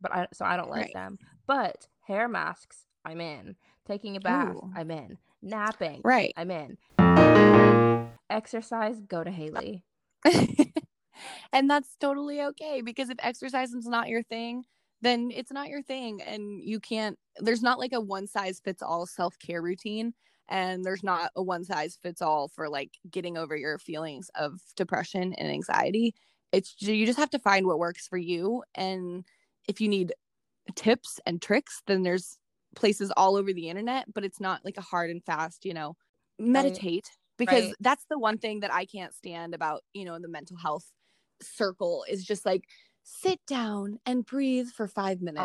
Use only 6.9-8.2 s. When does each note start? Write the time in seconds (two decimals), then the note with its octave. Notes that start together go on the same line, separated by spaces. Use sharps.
6.99 F2
7.16 A#2 D#4
7.35 G#3
7.53 A#2